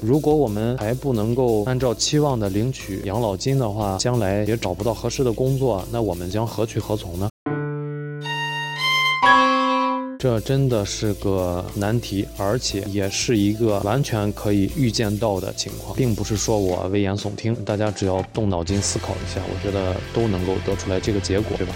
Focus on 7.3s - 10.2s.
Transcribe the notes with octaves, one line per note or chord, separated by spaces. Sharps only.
D3
A#5
C6
C4 G5 B5 C#6 G#6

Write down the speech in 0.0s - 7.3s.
如果我们还不能够按照期望的领取养老金的话，将来也。找不到合适的工作，那我们将何去何从呢？